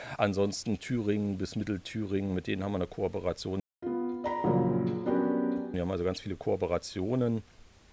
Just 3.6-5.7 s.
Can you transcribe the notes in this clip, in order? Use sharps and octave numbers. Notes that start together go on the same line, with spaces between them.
B3 F4
D5 A#5 B5
A#1 F#2 C#3 A#3
F#3 B3 C#4 D4 G4 A#4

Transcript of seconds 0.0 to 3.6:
ansonsten Thüringen bis Mittelthüringen, mit denen haben wir eine Kooperation.